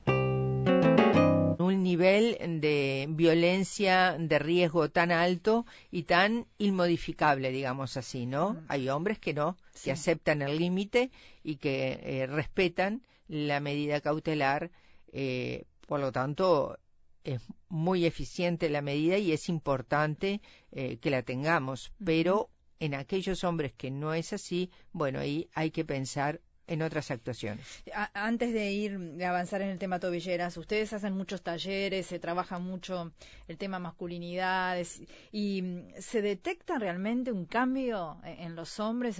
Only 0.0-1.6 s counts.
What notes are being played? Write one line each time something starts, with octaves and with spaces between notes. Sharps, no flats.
C2 G4
F#3 C4
E3 A3 C4
G3 A3 A#3 C#4 F#4 G#4
G2 E3 C4 D4 D#5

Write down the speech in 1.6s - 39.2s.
un nivel de violencia, de riesgo tan alto y tan inmodificable, digamos así, ¿no? Hay hombres que no, que aceptan el límite y que eh, respetan la medida cautelar. por lo tanto, es muy eficiente la medida y es importante eh, que la tengamos, pero en aquellos hombres que no es así, bueno, ahí hay que pensar en otras actuaciones. antes de ir de avanzar en el tema tobilleras, ustedes hacen muchos talleres, se trabaja mucho el tema masculinidades y mm, se detecta realmente un cambio e, en los hombres